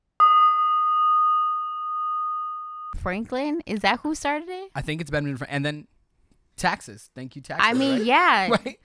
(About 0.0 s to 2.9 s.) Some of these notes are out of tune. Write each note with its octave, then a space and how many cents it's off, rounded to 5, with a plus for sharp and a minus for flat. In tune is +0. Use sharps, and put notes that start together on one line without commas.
D#6 -10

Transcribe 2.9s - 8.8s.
Franklin? Is that who started it? i think it's benjamin Fran- and then taxes thank you taxes I mean, right? yeah. right